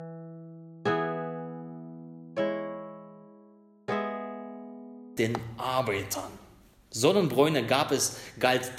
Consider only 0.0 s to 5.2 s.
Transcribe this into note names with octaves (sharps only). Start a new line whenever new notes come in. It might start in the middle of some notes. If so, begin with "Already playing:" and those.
Already playing: E3
E3 B3 G#4 E5
G#3 E4 C#5
G#3 B3 G#4 E5